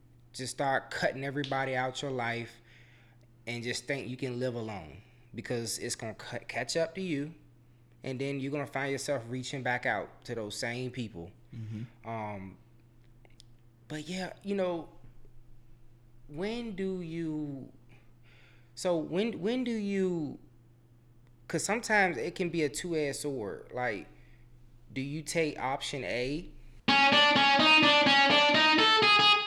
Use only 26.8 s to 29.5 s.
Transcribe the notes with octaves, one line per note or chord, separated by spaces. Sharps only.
C#4
D4
C#4
D#4
D4
C#4
D4
D#4
A4
G#4
G#4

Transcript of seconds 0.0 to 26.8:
just start cutting everybody out your life and just think you can live alone because it's gonna catch up to you, and then you're gonna find yourself reaching back out to those same people. Um, but yeah, you know, when do you? So when when do you? Because sometimes it can be a two edged sword. Like, do you take option A,